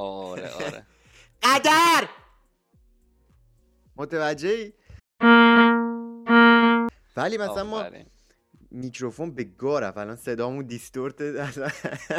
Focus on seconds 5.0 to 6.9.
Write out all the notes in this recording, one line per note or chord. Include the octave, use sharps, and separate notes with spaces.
A#3
A#3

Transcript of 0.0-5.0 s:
آره آره. قدر! متوجهی؟